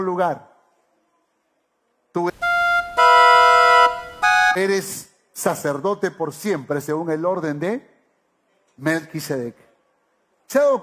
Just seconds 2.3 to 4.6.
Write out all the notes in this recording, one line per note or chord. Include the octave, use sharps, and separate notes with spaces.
F5
B4 E5 F5 B5
F#5 G#5 D#6